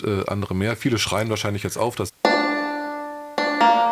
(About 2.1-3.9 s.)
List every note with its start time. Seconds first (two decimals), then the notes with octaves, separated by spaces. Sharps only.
2.25 D4
3.38 D4
3.61 A#3